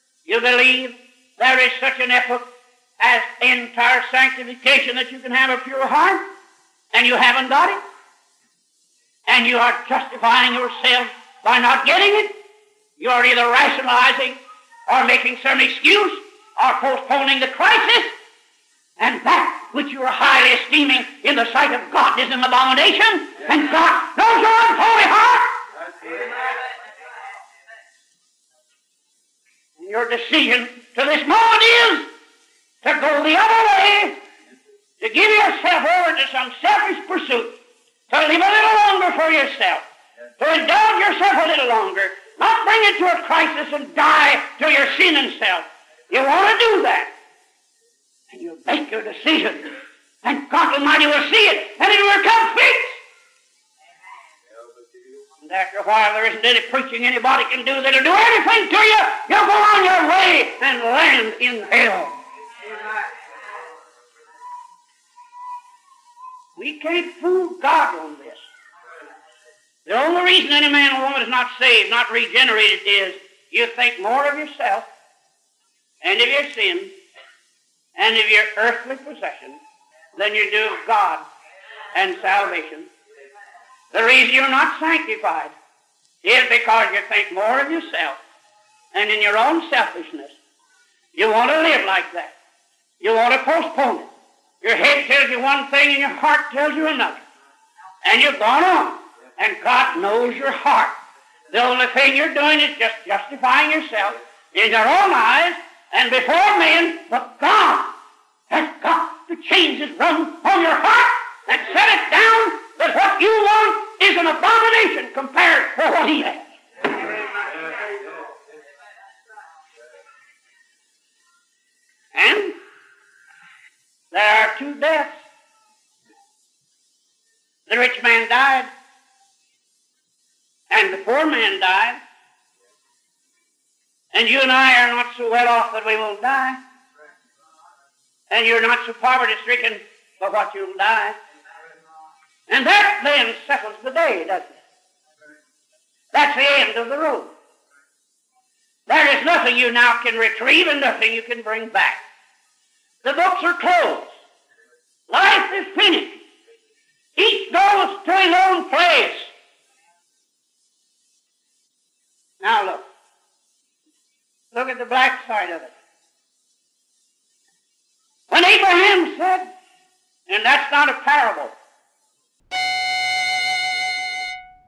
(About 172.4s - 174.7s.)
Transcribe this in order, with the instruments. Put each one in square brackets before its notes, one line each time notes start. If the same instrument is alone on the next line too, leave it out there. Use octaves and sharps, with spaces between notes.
[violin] F#5 C7